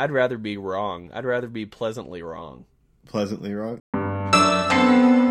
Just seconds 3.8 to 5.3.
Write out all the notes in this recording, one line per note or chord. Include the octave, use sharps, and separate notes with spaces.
G2
F#2 A3 D4 E6
D3 B3 C4 A4 C7